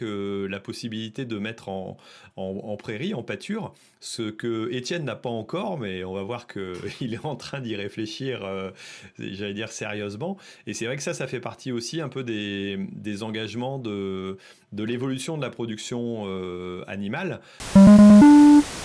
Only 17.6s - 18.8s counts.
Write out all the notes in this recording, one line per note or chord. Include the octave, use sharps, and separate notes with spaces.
G3
G#3
G#3
G#3
D4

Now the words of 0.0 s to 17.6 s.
la possibilité de mettre en, en, prairie, en pâture, ce que Étienne n'a pas encore, mais on va voir qu'il est en train d'y réfléchir, j'allais dire sérieusement. Et c'est vrai que ça, ça fait partie aussi un peu des, des engagements de, de l'évolution de la production euh, animale,